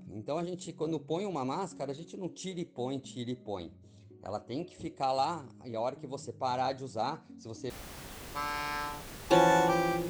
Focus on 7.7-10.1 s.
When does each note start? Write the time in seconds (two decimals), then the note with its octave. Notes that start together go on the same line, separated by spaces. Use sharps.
8.35 D3
9.31 E3 F3 C#4 F#4 A5
9.68 G4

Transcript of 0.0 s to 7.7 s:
Então a gente, quando põe uma máscara, a gente não tira e põe, tira e põe. Ela tem que ficar lá e a hora que você parar de usar, se você